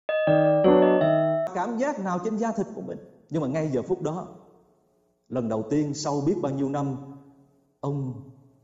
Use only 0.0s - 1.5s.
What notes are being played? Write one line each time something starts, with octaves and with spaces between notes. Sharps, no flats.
D#5
D#3 D5
D5
F#3 B3 D4 C#5
D#5
D#3 E5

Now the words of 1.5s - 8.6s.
cảm giác nào trên da thịt của mình. Nhưng mà ngay giờ phút đó, lần đầu tiên sau biết bao nhiêu năm, ông